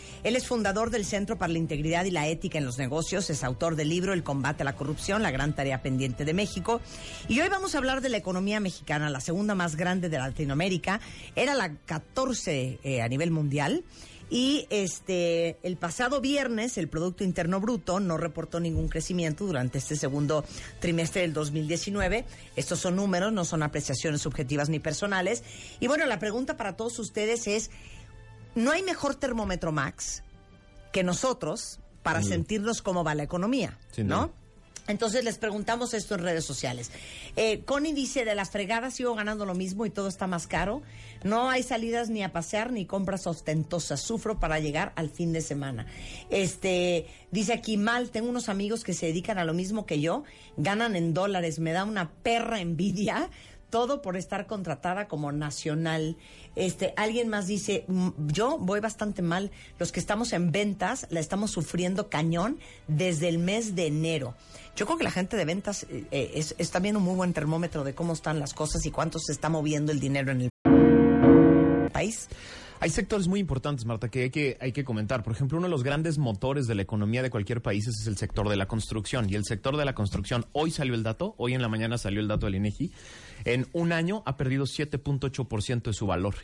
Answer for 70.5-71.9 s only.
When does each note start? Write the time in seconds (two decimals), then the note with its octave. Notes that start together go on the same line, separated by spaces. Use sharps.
70.65 D#2 C#3 E3 A#3 C#4
71.22 D#2 C#3 E3 A#3 C#4